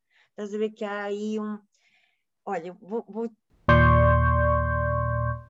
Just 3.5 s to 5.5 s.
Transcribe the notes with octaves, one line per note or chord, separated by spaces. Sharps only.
D#2 A#2 D5 C6 C#6 G6